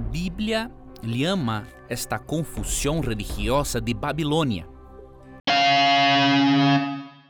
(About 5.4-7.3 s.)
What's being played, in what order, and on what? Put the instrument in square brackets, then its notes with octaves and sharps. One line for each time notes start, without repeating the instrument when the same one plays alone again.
[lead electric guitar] C#4 F5